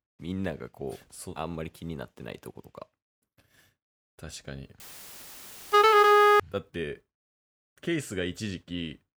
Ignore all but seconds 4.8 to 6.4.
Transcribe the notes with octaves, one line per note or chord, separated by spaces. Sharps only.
G#4
A4
G#4
G#4